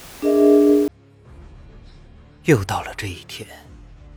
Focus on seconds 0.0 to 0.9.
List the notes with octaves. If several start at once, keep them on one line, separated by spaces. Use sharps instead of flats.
D4 G#4 A#4 D#5 E5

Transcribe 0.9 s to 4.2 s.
又到了这一天，